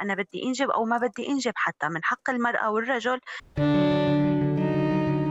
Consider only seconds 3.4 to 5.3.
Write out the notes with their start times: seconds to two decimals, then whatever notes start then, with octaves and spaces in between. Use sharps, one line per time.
3.57 D3 D4
3.74 F#3
3.91 D3
4.07 D3
4.24 F#3
4.41 D3
4.57 F#3 D#4
4.74 D3
4.91 F#3
5.07 D3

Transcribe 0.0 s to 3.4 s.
أنا بدي أنجب أو ما بدي أنجب حتى من حق المرأة والرجل